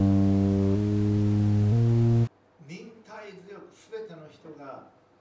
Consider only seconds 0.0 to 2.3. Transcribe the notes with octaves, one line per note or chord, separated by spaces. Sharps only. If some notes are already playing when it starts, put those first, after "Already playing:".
Already playing: G2
G#2
A#2